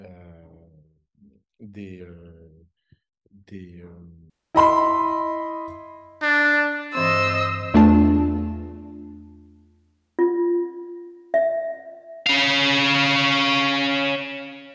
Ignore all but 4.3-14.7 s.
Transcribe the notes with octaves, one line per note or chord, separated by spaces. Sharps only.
E4 D#5 B5 C6
D4
G2 E3 C4 C5 D#5 E6
E2 A3 D4 F4 A5
F4
E5
C#4 F5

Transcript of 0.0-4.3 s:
des, des,